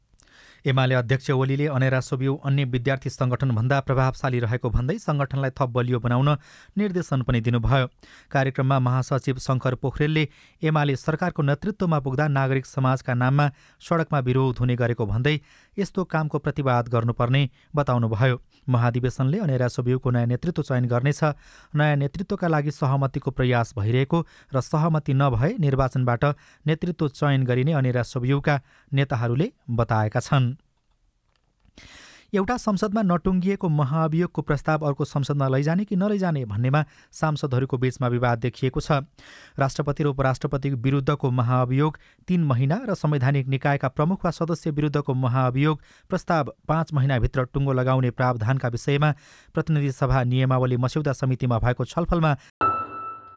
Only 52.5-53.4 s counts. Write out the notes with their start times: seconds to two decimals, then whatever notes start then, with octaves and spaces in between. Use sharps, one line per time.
52.61 E6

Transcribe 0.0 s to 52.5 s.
एमाले अध्यक्ष ओलीले अनेरा सोब्यू अन्य विद्यार्थी सङ्गठनभन्दा प्रभावशाली रहेको भन्दै सङ्गठनलाई थप बलियो बनाउन निर्देशन पनि दिनुभयो। कार्यक्रममा महासचिव शङ्कर पोखरेलले एमाले सरकारको नेतृत्वमा पुग्दा नागरिक समाजका नाममा सडकमा विरोध हुने गरेको भन्दै यस्तो कामको प्रतिवाद गर्नुपर्ने बताउनुभयो। महाधिवेशनले अनेरा सोब्यूको नयाँ नेतृत्व चयन गर्नेछ। नयाँ नेतृत्वका लागि सहमतिको प्रयास भइरहेको र सहमति नभए निर्वाचनबाट नेतृत्व चयन गरिने अनेरा सोब्यूका नेताहरूले बताएका छन्। एउटा संसदमा नटुङ्गिएको महाअभियोगको प्रस्ताव अर्को संसदमा लैजाने कि नलैजाने भन्नेमा सांसदहरूको बीचमा विवाद देखिएको छ। राष्ट्रपति र उपराष्ट्रपति विरुद्धको महाअभियोग तीन महिना र संवैधानिक निकायका प्रमुख वा सदस्य विरुद्धको महाअभियोग प्रस्ताव पाँच महिनाभित्र टुङ्गो लगाउने प्रावधानका विषयमा प्रतिनिधि सभा नियमावली मस्यौदा समितिमा भएको छलफलमा